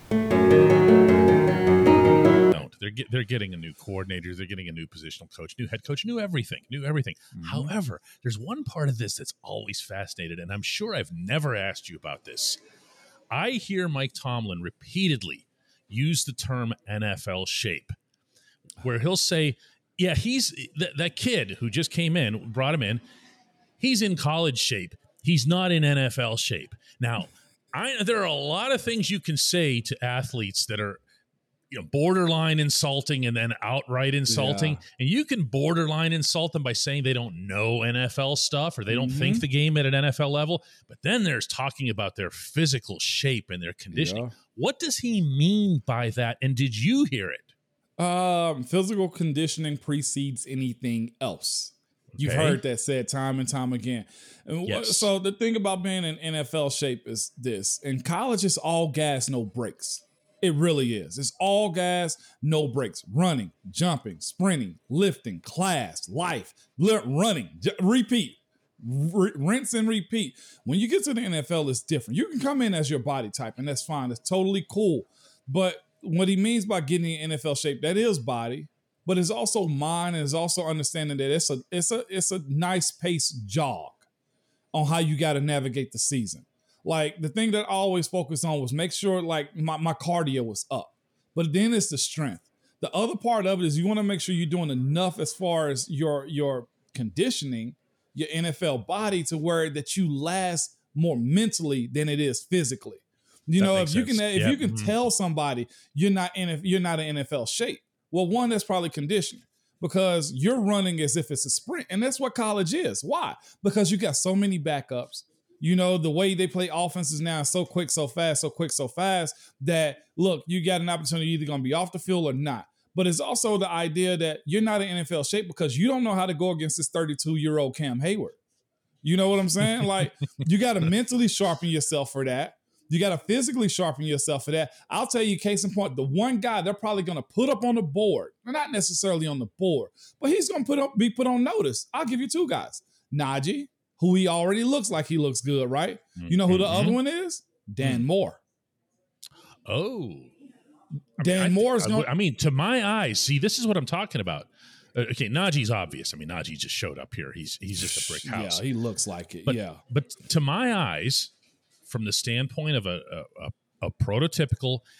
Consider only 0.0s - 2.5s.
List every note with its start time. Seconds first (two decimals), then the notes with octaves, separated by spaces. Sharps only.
0.11 A3
0.31 F#2 C#4
0.51 D#3
0.70 F#3 C#4
0.88 A3
1.08 F#2
1.28 D#3
1.47 F#3
1.67 F#2
1.86 F#2 D#4
2.05 D#3
2.25 F#3 E4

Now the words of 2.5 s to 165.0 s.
don't. They're get, they're getting a new coordinator, they're getting a new positional coach, new head coach, new everything, new everything. Mm-hmm. However, there's one part of this that's always fascinated and I'm sure I've never asked you about this. I hear Mike Tomlin repeatedly use the term NFL shape where he'll say, "Yeah, he's th- that kid who just came in, brought him in. He's in college shape. He's not in NFL shape." Now, I there are a lot of things you can say to athletes that are you know borderline insulting and then outright insulting Yeah. and you can borderline insult them by saying they don't know NFL stuff or they don't think the game at an NFL level but then there's talking about their physical shape and their conditioning Yeah. what does he mean by that and did you hear it Um, physical conditioning precedes anything else. You've heard that said time and time again. And Yes. So the thing about being in NFL shape is this: in college, it's all gas, no brakes. It really is. It's all gas, no brakes. Running, jumping, sprinting, lifting, class, life, li- running, j- repeat, R- rinse and repeat. When you get to the NFL, it's different. You can come in as your body type, and that's fine. It's totally cool. But what he means by getting in NFL shape, that is body, but it's also mind, and it's also understanding that it's a it's a it's a nice pace jog on how you got to navigate the season. Like the thing that I always focus on was make sure like my, my cardio was up. But then it's the strength. The other part of it is you want to make sure you're doing enough as far as your your conditioning, your NFL body to where that you last more mentally than it is physically. You That know, if you can if Yeah. you can Mhm. tell somebody you're not in you're not in NFL shape. Well, one that's probably conditioning because you're running as if it's a sprint, and that's what college is. Why? Because you got so many backups. You know the way they play offenses now is so quick, so fast, so quick, so fast that look, you got an opportunity either going to be off the field or not. But it's also the idea that you're not in NFL shape because you don't know how to go against this 32 year old Cam Hayward. You know what I'm saying? Like you got to mentally sharpen yourself for that. You got to physically sharpen yourself for that. I'll tell you, case in point, the one guy they're probably going to put up on the board, not necessarily on the board, but he's going to put up, be put on notice. I'll give you two guys: Najee, who he already looks like he looks good, right? You know who the Mhm. other one is? Dan Moore. Oh, Dan I, Moore's I, going. I mean, to my eyes, see, this is what I'm talking about. Uh, okay, Najee's obvious. I mean, Najee just showed up here. He's he's just a brick house. Yeah, he looks like it. But, yeah. But to my eyes, from the standpoint of a, a, a, a prototypical